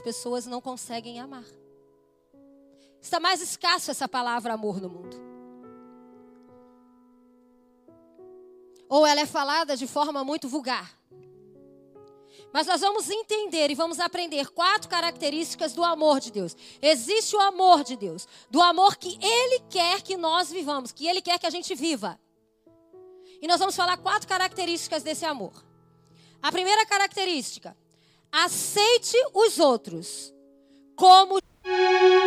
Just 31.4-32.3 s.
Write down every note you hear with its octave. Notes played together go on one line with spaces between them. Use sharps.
F#4 G#5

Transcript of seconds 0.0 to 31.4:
pessoas não conseguem amar. Está mais escasso essa palavra amor no mundo. Ou ela é falada de forma muito vulgar. Mas nós vamos entender e vamos aprender quatro características do amor de Deus. Existe o amor de Deus, do amor que Ele quer que nós vivamos, que Ele quer que a gente viva. E nós vamos falar quatro características desse amor. A primeira característica: aceite os outros como